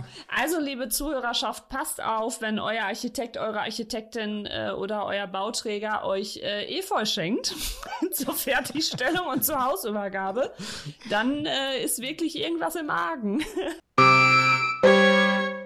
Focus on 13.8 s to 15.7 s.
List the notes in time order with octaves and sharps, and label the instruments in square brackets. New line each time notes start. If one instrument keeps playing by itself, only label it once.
[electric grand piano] C3 [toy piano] D6 [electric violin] E6 D7
[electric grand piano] G3 G4 [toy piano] C5 [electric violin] C#5 G#6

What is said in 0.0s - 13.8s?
Mhm. Also, liebe Zuhörerschaft, passt auf, wenn euer Architekt, eure Architektin äh, oder euer Bauträger euch äh, Efeu schenkt zur Fertigstellung und zur Hausübergabe, dann äh, ist wirklich irgendwas im Argen.